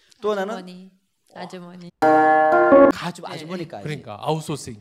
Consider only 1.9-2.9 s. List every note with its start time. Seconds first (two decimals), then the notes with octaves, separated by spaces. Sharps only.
2.02 D#3
2.52 F4
2.72 C#4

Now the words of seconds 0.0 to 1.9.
또 하나는 아주머니, 아주머니.